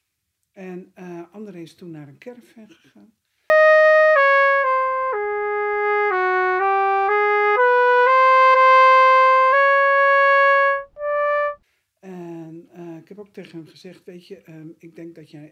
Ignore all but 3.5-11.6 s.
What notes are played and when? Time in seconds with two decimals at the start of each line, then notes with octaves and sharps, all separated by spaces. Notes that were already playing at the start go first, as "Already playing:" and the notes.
Already playing: D#5
4.16 C#5
4.64 C5
5.13 G#4
6.11 F#4
6.60 G4
7.09 G#4
7.57 B4
8.06 C5
8.55 C5
9.53 C#5
10.99 D5